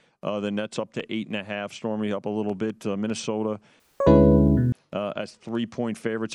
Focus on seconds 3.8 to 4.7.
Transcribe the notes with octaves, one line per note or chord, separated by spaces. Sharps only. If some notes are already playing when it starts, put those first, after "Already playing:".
C#5
D2 D3 G#3 C#4 E4 B4
B2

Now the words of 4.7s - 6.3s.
uh, as three point favorites.